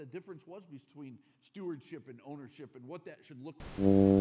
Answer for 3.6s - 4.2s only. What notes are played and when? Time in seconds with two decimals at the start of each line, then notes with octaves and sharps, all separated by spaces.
3.79 G2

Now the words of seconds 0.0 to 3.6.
difference was between stewardship and ownership and what that should look